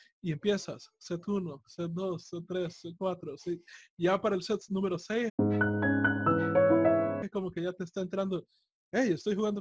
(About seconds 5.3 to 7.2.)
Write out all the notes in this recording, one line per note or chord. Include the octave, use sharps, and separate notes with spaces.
G#2
F#6
C#4 G#6
F#6
E3 E6
C#5
E4
E5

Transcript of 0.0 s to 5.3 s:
Y empiezas, set 1, set 2, set 3, set 4, ¿sí? Ya para el set número 6